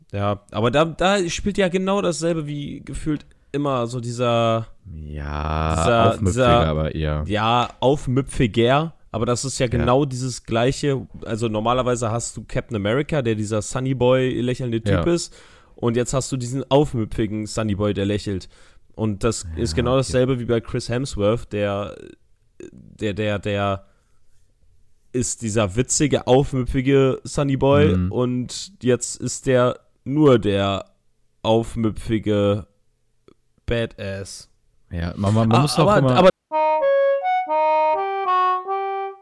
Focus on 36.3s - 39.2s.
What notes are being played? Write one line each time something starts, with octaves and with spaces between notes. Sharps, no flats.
D#4
C#5
F#5
D#4
G4
F#4
G4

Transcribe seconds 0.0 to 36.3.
ja. Aber da, da spielt ja genau dasselbe wie gefühlt immer so dieser. Ja, dieser, aufmüpfiger, dieser, aber eher. Ja, aufmüpfiger aber das ist ja genau ja. dieses gleiche. Also normalerweise hast du Captain America, der dieser Sunny Boy lächelnde Typ ja. ist. Und jetzt hast du diesen aufmüpfigen Sunny Boy, der lächelt. Und das ja, ist genau dasselbe wie bei Chris Hemsworth, der, der, der, der ist dieser witzige, aufmüpfige Sunny Boy. Mhm. Und jetzt ist der nur der aufmüpfige Badass. Ja, man, man, man muss aber, immer aber